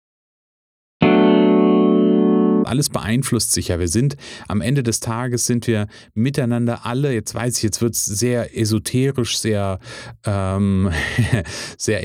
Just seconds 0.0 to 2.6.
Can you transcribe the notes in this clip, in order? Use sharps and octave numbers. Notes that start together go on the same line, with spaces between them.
F#3 A3 B3 D4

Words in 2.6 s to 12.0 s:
alles beeinflusst sich ja. Wir sind am Ende des Tages sind wir miteinander alle, jetzt weiß ich, jetzt wird es sehr esoterisch, sehr, ähm, sehr